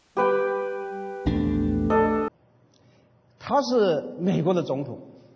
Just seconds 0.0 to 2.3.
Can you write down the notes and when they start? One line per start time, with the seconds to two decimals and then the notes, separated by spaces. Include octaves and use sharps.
0.17 G3 G4 B4 G5
1.26 A#1 E2 A3 D4
1.90 D4 A4 D#5